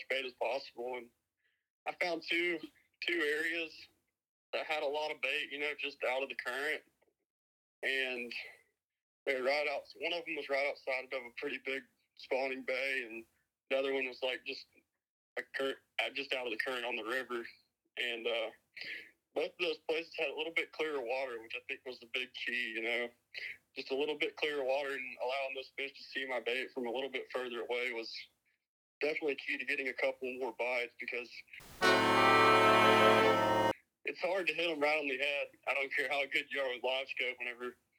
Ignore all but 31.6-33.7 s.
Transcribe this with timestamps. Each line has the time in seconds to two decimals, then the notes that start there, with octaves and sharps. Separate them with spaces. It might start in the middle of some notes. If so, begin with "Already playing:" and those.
31.80 A2 F#3 A3 C4 D#4 F#4
32.15 G4
33.19 A2 F#3 C4 D#4 A4